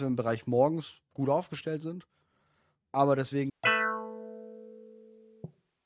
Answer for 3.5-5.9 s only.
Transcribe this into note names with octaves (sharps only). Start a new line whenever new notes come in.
A3 B4 E5